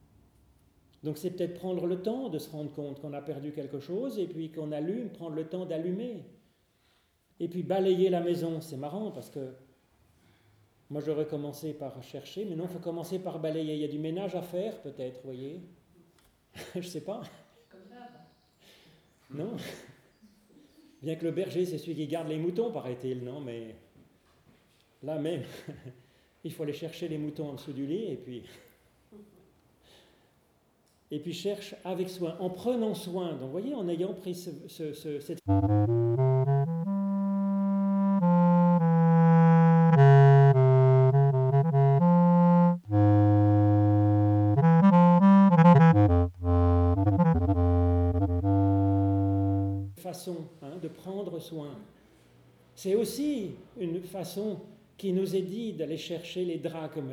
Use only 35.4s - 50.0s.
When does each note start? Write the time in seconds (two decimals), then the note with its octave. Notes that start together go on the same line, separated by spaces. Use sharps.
35.48 G2
35.61 G2
35.67 G#2
35.87 A#2
36.17 C3
36.45 C#3
36.65 E3
36.85 G3
38.21 F3
38.79 E3
39.91 E3
39.96 C#3
40.54 C3
41.12 C#3
41.32 C3
41.51 C#3
41.63 E3
41.71 C#3
42.00 F3
42.87 G#2
44.56 C#3
44.62 E3
44.82 G3
44.91 F3
45.20 G3
45.50 F3
45.57 E3
45.64 F3
45.74 C#3
45.78 E3
45.93 G#2
46.08 F2
46.37 F2
46.95 G2
47.05 G#2
47.10 G2
47.18 F3
47.24 E3
47.34 E2
47.39 F2
47.47 G2
47.54 F2
48.13 F2
48.19 G2
48.27 F2
48.42 G2